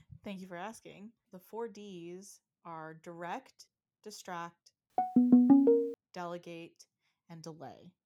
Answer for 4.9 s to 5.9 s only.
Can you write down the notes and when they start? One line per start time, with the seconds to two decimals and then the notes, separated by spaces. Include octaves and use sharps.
4.98 F#5
5.16 B3
5.32 B3
5.50 C#4
5.67 A#4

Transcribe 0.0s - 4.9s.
Thank you for asking. The four Ds are direct, distract,